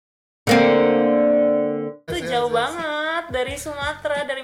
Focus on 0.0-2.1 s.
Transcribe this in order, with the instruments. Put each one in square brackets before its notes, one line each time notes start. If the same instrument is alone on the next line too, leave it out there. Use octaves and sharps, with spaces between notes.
[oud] D3 A#3 C4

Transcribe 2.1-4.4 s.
itu yes, jauh yes. banget dari Sumatera dari